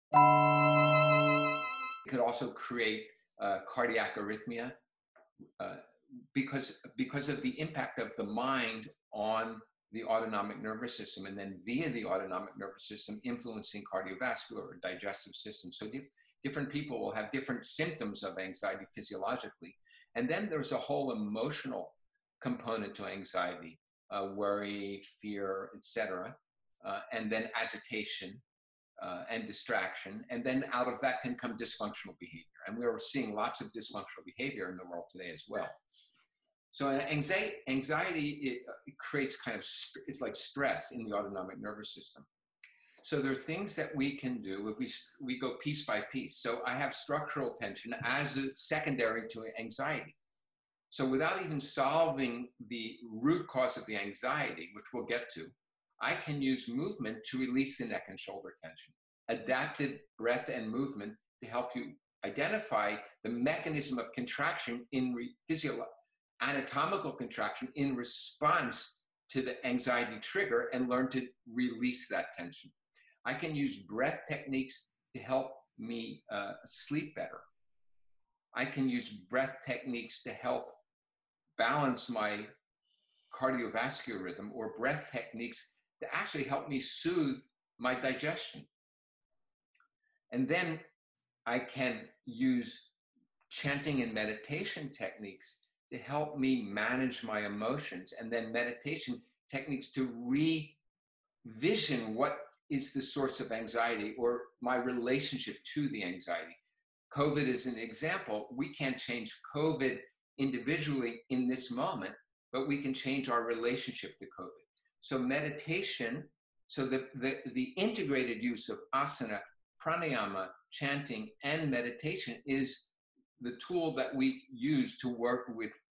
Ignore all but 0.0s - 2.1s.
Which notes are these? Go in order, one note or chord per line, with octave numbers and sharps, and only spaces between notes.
D3 D#5 F#5 B5 C6 E6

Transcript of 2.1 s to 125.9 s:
could also create uh, cardiac arrhythmia uh, because, because of the impact of the mind on the autonomic nervous system and then via the autonomic nervous system influencing cardiovascular or digestive system. So di different people will have different symptoms of anxiety physiologically. And then there's a whole emotional component to anxiety, uh, worry, fear, etc. Uh, and then agitation uh, and distraction. And then out of that can come dysfunctional behavior. And we're seeing lots of dysfunctional behavior in the world today as well. So uh, anxiety, anxiety it, uh, it creates kind of, it's like stress in the autonomic nervous system. So there are things that we can do if we, we go piece by piece. So I have structural tension as a secondary to anxiety. So without even solving the root cause of the anxiety, which we'll get to, I can use movement to release the neck and shoulder tension. Adapted breath and movement to help you identify the mechanism of contraction in re- anatomical contraction in response to the anxiety trigger and learn to release that tension. I can use breath techniques to help me uh, sleep better. I can use breath techniques to help balance my cardiovascular rhythm or breath techniques to actually help me soothe my digestion. And then I can use chanting and meditation techniques to help me manage my emotions and then meditation techniques to revision what is the source of anxiety or my relationship to the anxiety. COVID is an example. We can't change COVID individually in this moment, but we can change our relationship to COVID. So meditation, so the, the, the integrated use of asana, pranayama, chanting, and meditation is the tool that we use to work with